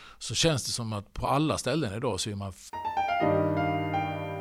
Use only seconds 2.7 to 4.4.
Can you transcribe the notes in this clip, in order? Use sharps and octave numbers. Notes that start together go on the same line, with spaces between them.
A#5
A5
G5
F5
G2 D#3 G3 D4 D#5
F5
G5